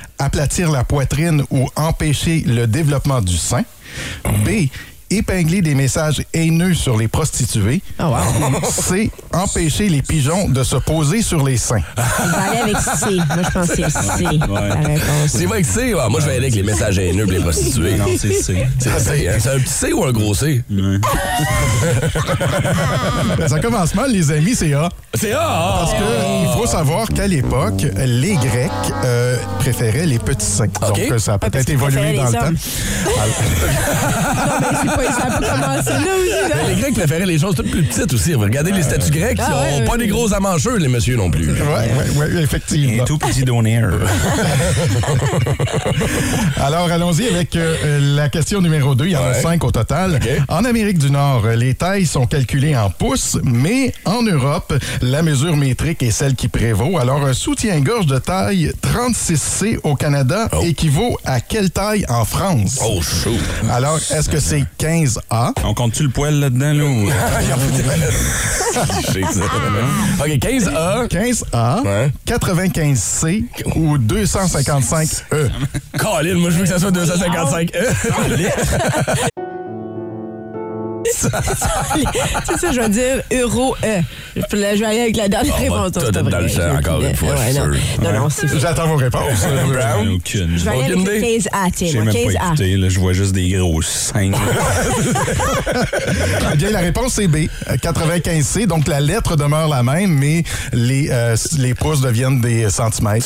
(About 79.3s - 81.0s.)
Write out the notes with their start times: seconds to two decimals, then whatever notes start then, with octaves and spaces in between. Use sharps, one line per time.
79.37 F3 F#4
79.51 F3
79.66 A2
79.81 F3
79.96 F3
80.10 A2
80.25 A2
80.39 F3
80.54 F3 A4
80.69 A2
80.83 F3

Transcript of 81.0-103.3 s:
C'est ça, je vais dire euro E. Puis là, je vais aller avec la dernière réponse. tout dans le champ, encore une fois, je non. Non, non, c'est fou. J'attends vos réponses. Brown. Aucune. Je vais aller avec Aucune le idée? 15A, tiens, J'ai moi, même pas 15A. écouté, là, je vois juste des gros seins. Eh bien, la réponse est B, euh, 95C. Donc, la lettre demeure la même, mais les, euh, les pouces deviennent des centimètres.